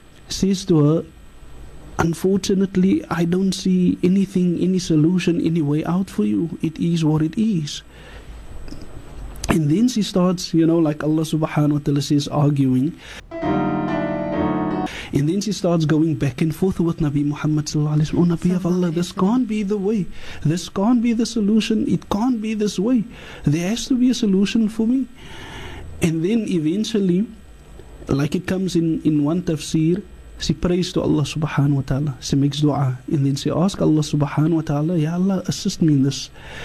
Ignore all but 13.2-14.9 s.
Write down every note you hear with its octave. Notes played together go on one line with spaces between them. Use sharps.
E4
F#2 D3 G3 A#3 D#4 F4
D4 E4
F#2 D3 F3 A3 C#4 D#4
F#4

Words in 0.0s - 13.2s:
says to her, unfortunately, I don't see anything, any solution, any way out for you. It is what it is. And then she starts, you know, like Allah subhanahu wa ta'ala says, arguing.